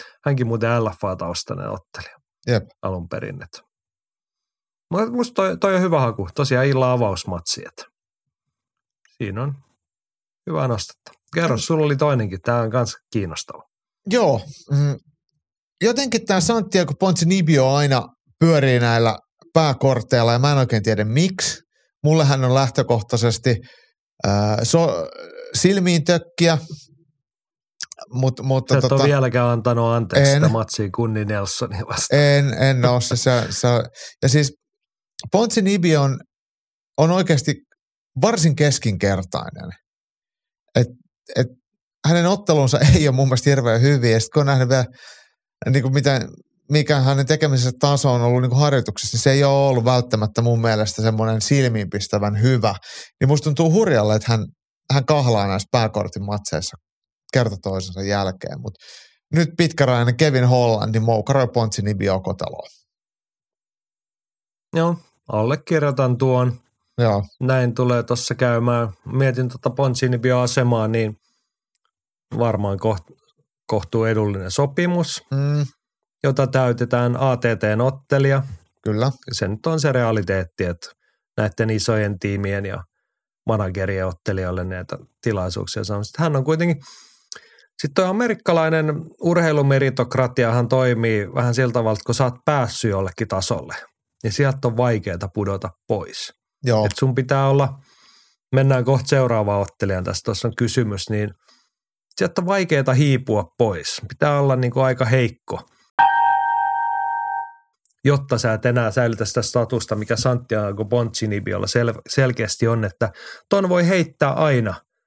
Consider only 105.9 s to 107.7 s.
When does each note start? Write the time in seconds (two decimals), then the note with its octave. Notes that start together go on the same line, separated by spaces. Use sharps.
105.99 G5 G#5 A#5 G6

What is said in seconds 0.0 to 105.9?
hänkin muuten LFA-taustainen ottelija Jep. alun perin. musta toi, toi, on hyvä haku. Tosiaan illan avausmatsi. Et. Siinä on hyvä nostetta. Kerro, sulla oli toinenkin. Tämä on myös kiinnostava. Joo. Mm, jotenkin tämä Santiago Ponzinibbio aina pyörii näillä pääkorteilla ja mä en oikein tiedä miksi. Mulle hän on lähtökohtaisesti äh, so, silmiin tökkiä, Mut, mutta Sä et tota, ole vieläkään antanut anteeksi en. sitä matsia Kunni Nelsonia vastaan. en, en ole se, se, se, ja siis Ponzinibbio on, on oikeasti varsin keskinkertainen. Et, et hänen ottelunsa ei ole mun mielestä hirveän hyviä. Ja sitten kun on nähnyt vielä, niin kuin miten, mikä hänen tekemisensä taso on ollut niin kuin harjoituksessa, niin se ei ole ollut välttämättä mun mielestä semmoinen silmiinpistävän hyvä. Niin musta tuntuu hurjalle, että hän, hän kahlaa näissä pääkortin matseissa kerta toisensa jälkeen. Mutta nyt pitkärainen Kevin Hollandi moukaroi Ponzinibbio kotaloon. Joo, allekirjoitan tuon. Joo, Näin tulee tuossa käymään. Mietin tuota Ponzinibio-asemaa, niin varmaan koht, kohtuu edullinen sopimus, mm, jota täytetään ATT-ottelija. kyllä. Se nyt on se realiteetti, että näiden isojen tiimien ja managerien ottelijoille näitä tilaisuuksia saa. Sitten hän on kuitenkin, sitten tuo amerikkalainen urheilumeritokratiahan toimii vähän sillä tavalla, että kun sä oot päässyt jollekin tasolle, niin sieltä on vaikeaa pudota pois. Joo, Et sun pitää olla, mennään kohta seuraavaan ottelijaan, tässä tuossa on kysymys, niin sieltä on vaikeaa hiipua pois. Pitää olla niin kuin aika heikko,